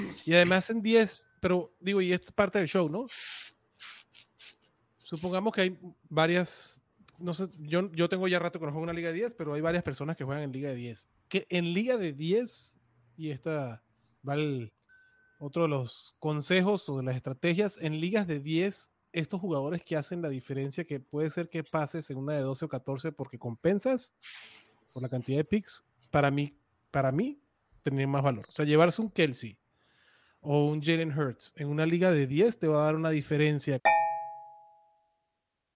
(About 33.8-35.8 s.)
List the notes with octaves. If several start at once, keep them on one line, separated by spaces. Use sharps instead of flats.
E5 G#5 A5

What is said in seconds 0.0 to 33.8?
Y además en 10, pero digo, y esto es parte del show, ¿no? Supongamos que hay varias no sé, yo, yo tengo ya rato que no juego en una liga de 10, pero hay varias personas que juegan en liga de 10. Que en liga de 10, y esta va el- otro de los consejos o de las estrategias, en ligas de 10, estos jugadores que hacen la diferencia, que puede ser que pases en una de 12 o 14 porque compensas por la cantidad de picks, para mí, para mí, tendría más valor. O sea, llevarse un Kelsey o un Jalen Hurts en una liga de 10 te va a dar una diferencia